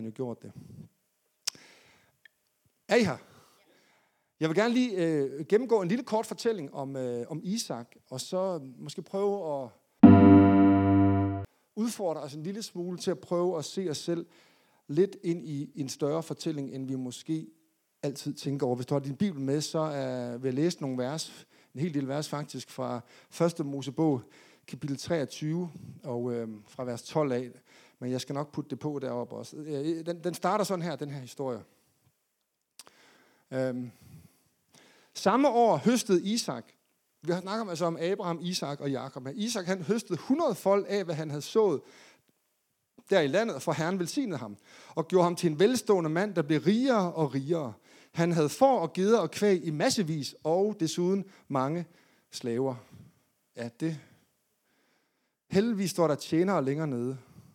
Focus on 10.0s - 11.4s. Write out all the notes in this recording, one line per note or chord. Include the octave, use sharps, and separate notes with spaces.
G2